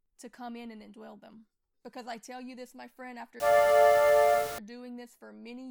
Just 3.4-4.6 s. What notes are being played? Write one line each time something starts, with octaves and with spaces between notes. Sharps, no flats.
A4 D5 F5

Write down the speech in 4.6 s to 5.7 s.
doing this for many